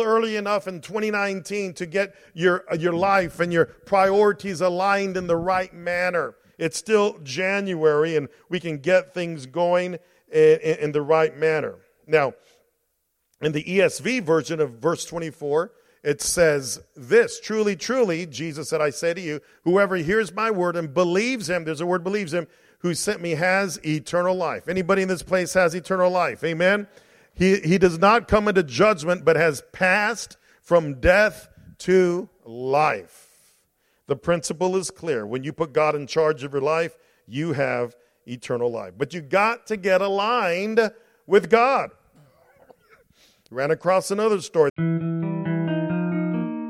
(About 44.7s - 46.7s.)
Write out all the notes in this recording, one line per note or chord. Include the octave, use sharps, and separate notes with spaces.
E3
E3
G3
E3
D#4
F3
D#4
A#3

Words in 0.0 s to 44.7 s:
early enough in 2019 to get your, your life and your priorities aligned in the right manner. It's still January and we can get things going in, in the right manner. Now, in the ESV version of verse 24, it says this Truly, truly, Jesus said, I say to you, whoever hears my word and believes him, there's a word believes him, who sent me has eternal life. Anybody in this place has eternal life. Amen? He, he does not come into judgment, but has passed from death to life. The principle is clear. When you put God in charge of your life, you have eternal life. But you got to get aligned with God. Ran across another story.